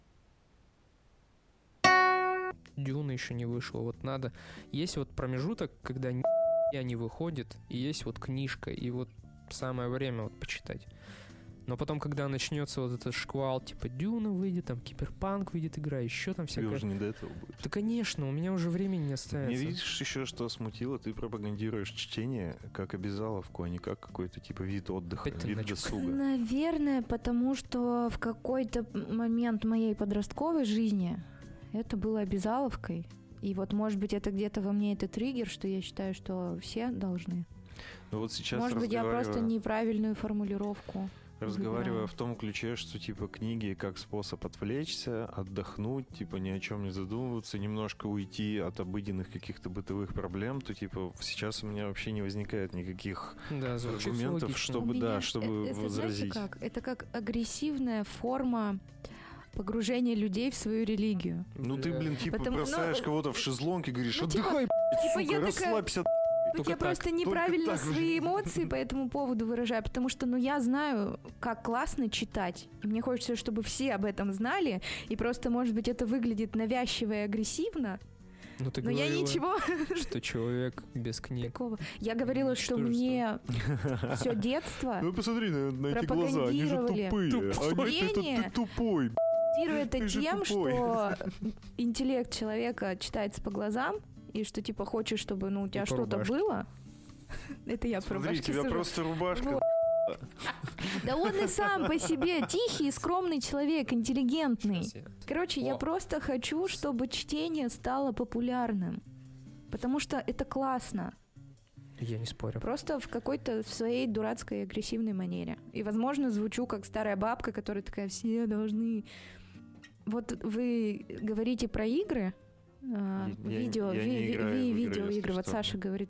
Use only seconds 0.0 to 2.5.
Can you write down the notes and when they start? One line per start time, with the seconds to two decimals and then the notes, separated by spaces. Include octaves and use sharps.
1.84 F#4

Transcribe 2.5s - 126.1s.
Дюна еще не вышла, вот надо... Есть вот промежуток, когда я не выходит, и есть вот книжка, и вот самое время вот почитать. Но потом, когда начнется вот этот шквал, типа Дюна выйдет, там Киберпанк выйдет игра, еще там Тебе всякое... уже не до этого будет. Да, конечно, у меня уже времени не остается. видишь еще, что смутило? Ты пропагандируешь чтение как обязаловку, а не как какой-то типа вид отдыха, Опять вид начал. досуга. Наверное, потому что в какой-то момент моей подростковой жизни это было обязаловкой. И вот, может быть, это где-то во мне это триггер, что я считаю, что все должны. Ну вот сейчас может быть, я просто неправильную формулировку. Разговаривая в том ключе, что типа книги как способ отвлечься, отдохнуть, типа ни о чем не задумываться, немножко уйти от обыденных каких-то бытовых проблем, то типа сейчас у меня вообще не возникает никаких Да, аргументов, логично. чтобы- меня да, чтобы это, возразить. Знаете как? Это как агрессивная форма погружения людей в свою религию. Ну ты, блин, типа Потому- бросаешь ну, кого-то в шезлонг и говоришь, ну, типа- отдыхай, Типа сука, я такая, расслабься. Ну, Только я так, просто неправильно так. свои эмоции по этому поводу выражаю, потому что, ну, я знаю, как классно читать, и мне хочется, чтобы все об этом знали, и просто, может быть, это выглядит навязчиво и агрессивно, Ну, ты но я говорила, ничего что человек без книг. такого. Я говорила, что Ничтожество. мне все детство Ну посмотри на, на эти глаза, они же Пропагандировали. тупые. Тупой. Они, ты, ты- ты тупой. Ты это же тем, что интеллект человека читается по глазам, и что, типа, хочешь, чтобы, ну, у тебя по что-то было. Это я про рубашки тебя сужу. просто рубашка. Вот. Да он и сам по себе тихий и скромный человек, интеллигентный. Короче, я просто хочу, чтобы чтение стало популярным. Потому что это классно. Я не спорю. Просто в какой-то в своей дурацкой агрессивной манере. И, возможно, звучу как старая бабка, которая такая, все должны... Вот вы говорите про игры, Я- я- видео, я ви- ви- играю ви- игры, видеоигры. если Вот что. Саша говорит